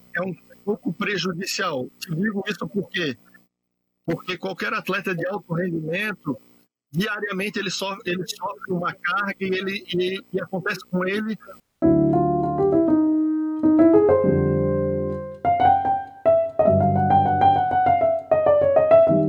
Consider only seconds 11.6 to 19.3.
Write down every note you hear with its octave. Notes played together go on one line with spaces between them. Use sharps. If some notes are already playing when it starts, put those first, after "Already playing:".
D2 D3 F#3 E4
F4
F4
G4
E4
D#4
D#4
E4
G#4
C5
F2 D3 G3
F5
F#5
G5
G5
E5
D#5
G2 D3 F#3 E5
F5
F#5
G5
F#5
G5
F#5
F#5
F5
E5
D#5
D5
C#5
D#5
E5
D#3 G3 E5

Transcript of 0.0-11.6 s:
é um pouco prejudicial. Te digo isso porque porque qualquer atleta de alto rendimento diariamente ele sofre, ele sofre uma carga e, ele, e, e acontece com ele